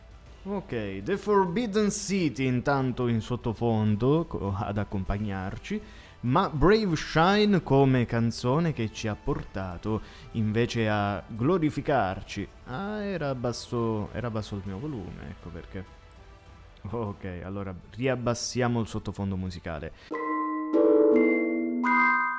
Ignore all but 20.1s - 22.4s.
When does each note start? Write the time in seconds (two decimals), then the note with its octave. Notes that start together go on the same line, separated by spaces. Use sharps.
20.11 D#4 A#4 C6 B6
20.73 D#4 E4 G#4 A4 B4 D5
21.12 B3 E4 C7
21.84 B5 C6 D#6 F#6 G6 C7